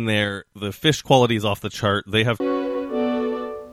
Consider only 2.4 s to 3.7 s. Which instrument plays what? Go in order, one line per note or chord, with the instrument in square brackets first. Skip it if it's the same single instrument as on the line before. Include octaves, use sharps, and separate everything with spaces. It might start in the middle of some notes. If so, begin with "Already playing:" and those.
Already playing: [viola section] C#4 F#4 B4
B3 F#4 A4 D5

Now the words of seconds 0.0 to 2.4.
there. The fish quality is off the chart. They have